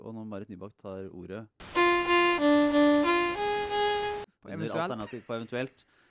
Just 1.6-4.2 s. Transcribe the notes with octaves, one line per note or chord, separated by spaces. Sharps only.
F4
F4
D4
D4
F4
G#4
G#4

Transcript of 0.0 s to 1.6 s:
Og når Marit Nybakk tar ordet